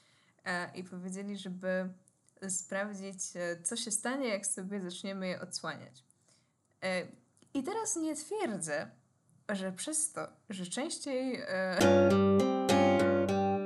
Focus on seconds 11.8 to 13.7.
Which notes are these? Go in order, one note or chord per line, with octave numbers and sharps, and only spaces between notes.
G2 C#4 F4
G3
C4
G2 C#4 F4
G2
G3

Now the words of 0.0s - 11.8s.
E, I powiedzieli, żeby sprawdzić, e, co się stanie, jak sobie zaczniemy je odsłaniać. I teraz nie twierdzę, że przez to, że częściej